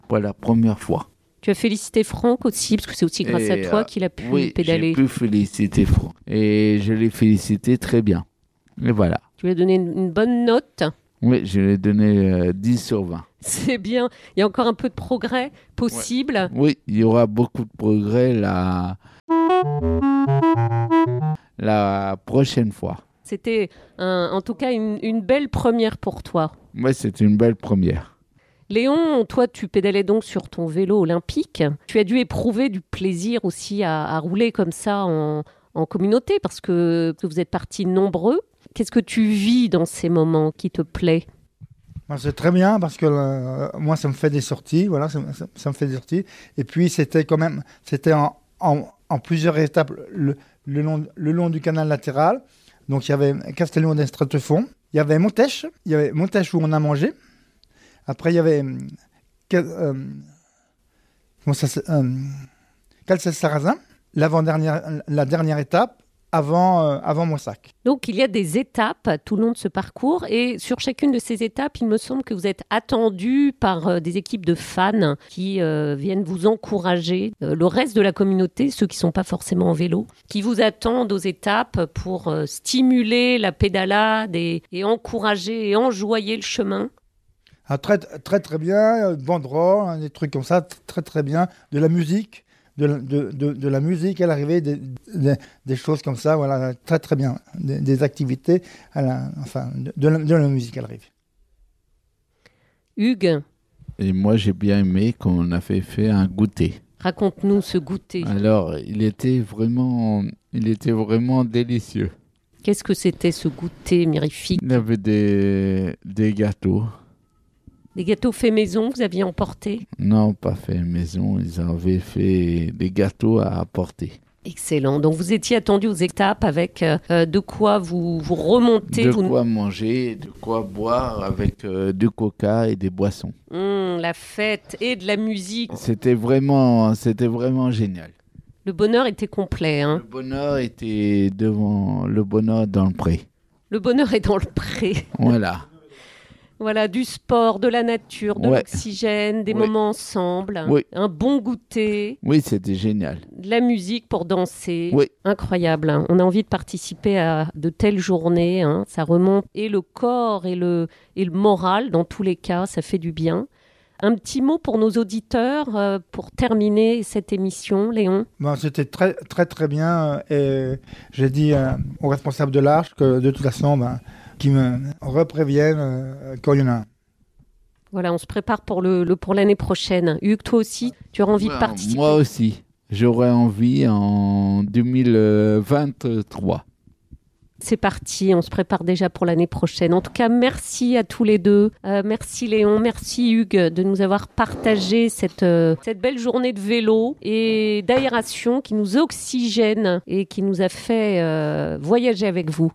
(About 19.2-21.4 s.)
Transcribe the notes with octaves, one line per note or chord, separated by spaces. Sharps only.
E4
F#4
D3
E2
C#4
C#3
E4
A#2
A#2
E4
B2
D#3